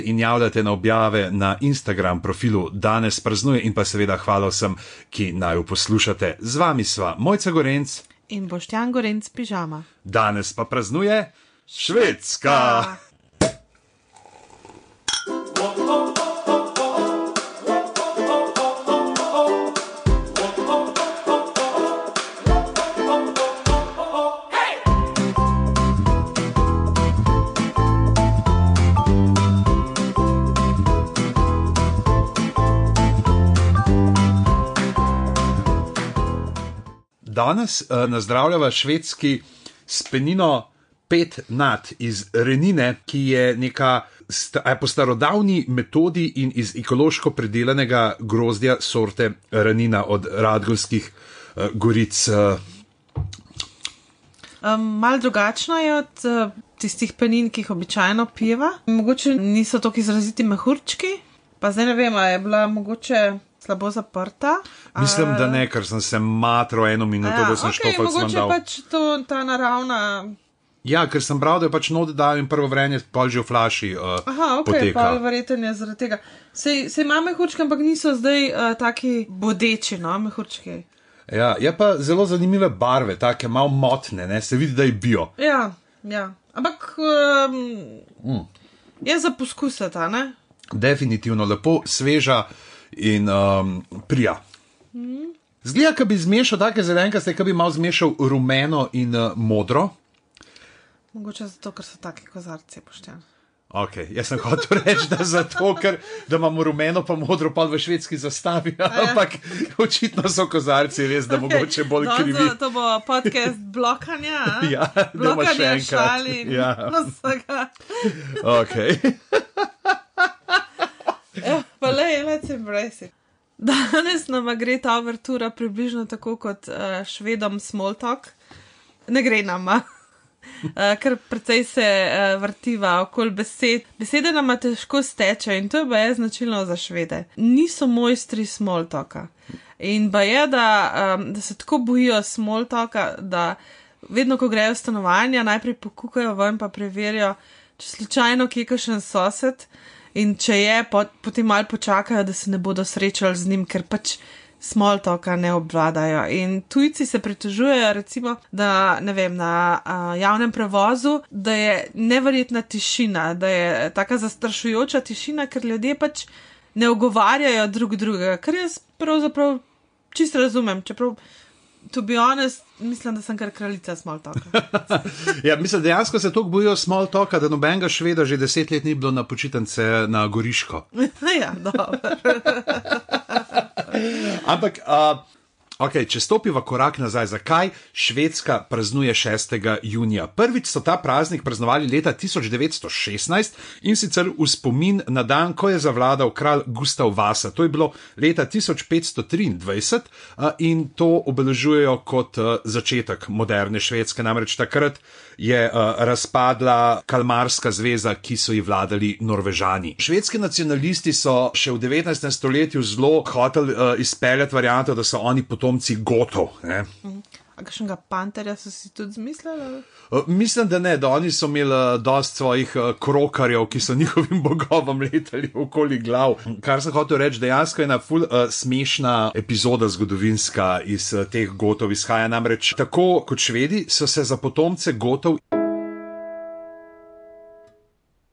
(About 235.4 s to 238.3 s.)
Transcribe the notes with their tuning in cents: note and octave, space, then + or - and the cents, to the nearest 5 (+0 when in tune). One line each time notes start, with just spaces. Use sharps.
G#3 +20 E4 +0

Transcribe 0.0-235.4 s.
in javljate na objave na Instagram profilu Danes praznuje in pa seveda hvala vsem, ki naj jo poslušate. Z vami sva Mojca Gorenc in Boštjan Gorenc pižama. Danes pa praznuje Švedska. Švedska. Danes uh, nazdravljava švedski spenino pet nad iz Renine, ki je neka sta, po starodavni metodi in iz ekološko predelanega grozdja sorte Renina od Radgorskih uh, goric. Uh. Um, Mal drugačno je od uh, tistih penin, ki jih običajno piva. Mogoče niso tako izraziti mehurčki, pa zdaj ne vem, je bila mogoče slabo zaprta. Mislim, da ne, ker sem se matro eno minuto, ja, da sem okay, pa če pač to ta naravna. Ja, ker sem bral, da je pač not dal in prvo vreme pol že v flaši. Uh, Aha, ok, pol verjetno je zaradi tega. Se ima mehurčke, ampak niso zdaj uh, taki bodeči, no, mehurčke. Ja, je pa zelo zanimive barve, take malo motne, ne? se vidi, da je bio. Ja, ja. ampak um, mm. je za poskusati, ne? Definitivno lepo, sveža in um, prija. Zgleda, da bi zmešal take zelenke, zdaj pa bi malo zmešal rumeno in uh, modro. Mogoče zato, ker so taki kozarci pošteni. Okay, jaz sem hotel reči, da zato, ker da imamo rumeno, pa modro, pa v švedski zastavi. Ja. Ampak očitno so kozarci res, da okay. mogoče bolj no, krivi. To bo podcast blokanja. ja, blokanja še enkrat. Ja, vsega. okay. Ja, pa le, let's embrace it. Danes nam gre ta vrtura približno tako kot uh, švedom Smoltok. Ne gre nam, uh, ker precej se uh, vrtiva okoli besed. Besede nam težko steče in to je baje značilno za švede. Niso mojstri Smoltoka. In ba je, da, um, da se tako bojijo Smoltoka, da vedno, ko grejo v stanovanja, najprej pokukajo ven pa preverijo, če slučajno kje kakšen sosed. In če je, potem malo počakajo, da se ne bodo srečali z njim, ker pač small talka ne obvladajo. In tujci se pritožujejo, recimo, da ne vem, na a, javnem prevozu, da je neverjetna tišina, da je taka zastrašujoča tišina, ker ljudje pač ne ogovarjajo drug drugega, kar jaz pravzaprav čisto razumem. Čeprav, To bi honest, mislim, da sem kar kraljica small talka. ja, mislim, dejansko se tako bojijo small talka, da nobenega šveda že deset let ni bilo na počitnice na Goriško. ja, dobro. Ampak. Uh, Okay, če stopiva korak nazaj, zakaj Švedska praznuje 6. junija? Prvič so ta praznik praznovali leta 1916 in sicer v spomin na dan, ko je zavladal kralj Gustav Vasa. To je bilo leta 1523 in to obeležujejo kot začetek moderne Švedske. Namreč takrat je razpadla Kalmarska zveza, ki so ji vladali Norvežani. Švedski nacionalisti so še v 19. stoletju zelo hoteli izpeljati varianto, da so oni potomci potomci gotov. Kakšnega panterja so si tudi zmislili? Mislim, da ne, da oni so imeli dosti svojih krokarjev, ki so njihovim bogovom letali okoli glav. Kar sem hotel reči, dejansko je ena ful uh, smešna epizoda zgodovinska iz uh, teh gotov. Izhaja namreč tako kot švedi, so se za potomce gotov